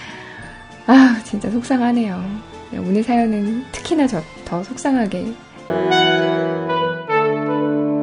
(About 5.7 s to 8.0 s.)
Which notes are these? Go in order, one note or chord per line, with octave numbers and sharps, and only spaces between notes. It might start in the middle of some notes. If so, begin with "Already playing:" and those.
Already playing: F#2 E3 B3
F#5
B4
D3 A3 D4 A4
B4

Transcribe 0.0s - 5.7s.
아 진짜 속상하네요. 오늘 사연은 특히나 저, 더 속상하게